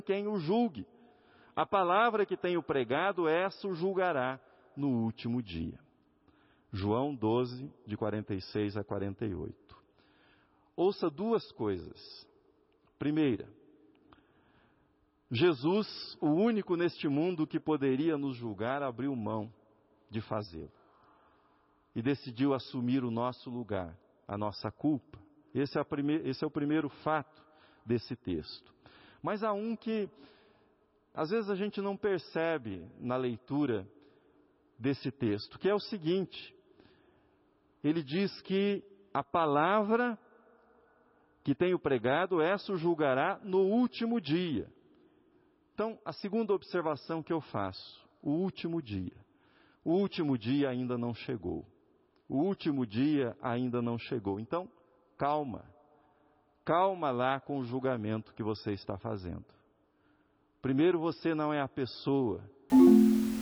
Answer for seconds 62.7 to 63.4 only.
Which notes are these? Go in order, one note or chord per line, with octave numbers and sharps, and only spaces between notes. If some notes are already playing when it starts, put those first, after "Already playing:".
C4
F4
A3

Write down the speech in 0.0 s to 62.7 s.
quem o julgue. A palavra que tenho pregado, essa o julgará no último dia. João 12, de 46 a 48. Ouça duas coisas. Primeira, Jesus, o único neste mundo que poderia nos julgar, abriu mão de fazê-lo. E decidiu assumir o nosso lugar, a nossa culpa. Esse é, esse é o primeiro fato desse texto. Mas há um que às vezes a gente não percebe na leitura desse texto, que é o seguinte: ele diz que a palavra que tenho pregado, essa o julgará no último dia. Então, a segunda observação que eu faço, o último dia. O último dia ainda não chegou. O último dia ainda não chegou. Então, calma. Calma lá com o julgamento que você está fazendo. Primeiro, você não é a pessoa